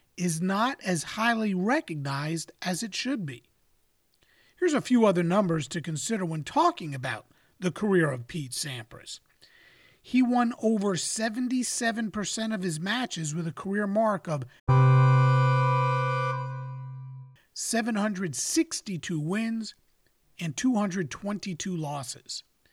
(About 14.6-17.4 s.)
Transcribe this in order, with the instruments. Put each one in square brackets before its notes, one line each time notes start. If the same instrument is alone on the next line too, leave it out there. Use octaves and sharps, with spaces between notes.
[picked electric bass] C3 [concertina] B4 C5 D6